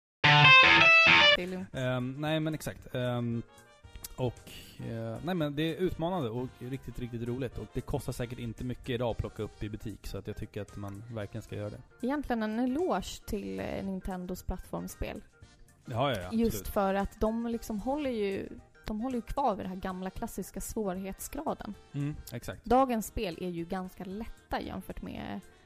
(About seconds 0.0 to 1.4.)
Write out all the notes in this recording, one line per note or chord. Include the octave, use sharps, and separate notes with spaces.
D3
C5
E2
E5
E2
D5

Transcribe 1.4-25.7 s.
Det är lugnt. Ehm, nej men exakt. Ehm, och, eh, nej men det är utmanande och riktigt, riktigt roligt. Och det kostar säkert inte mycket idag att plocka upp i butik. Så att jag tycker att man verkligen ska göra det. Egentligen en eloge till eh, Nintendos plattformsspel. Ja, ja, ja. Just absolut. för att de liksom håller ju de håller ju kvar vid den här gamla klassiska svårighetsgraden. Mm, exakt. Dagens spel är ju ganska lätta jämfört med